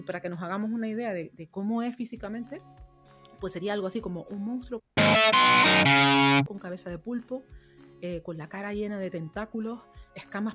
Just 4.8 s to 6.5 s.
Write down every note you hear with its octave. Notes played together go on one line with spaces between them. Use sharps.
D#2 G#2
A4 E5
B3 C6
F#2 D#4
C#3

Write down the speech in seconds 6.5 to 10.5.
con cabeza de pulpo, eh, con la cara llena de tentáculos, escamas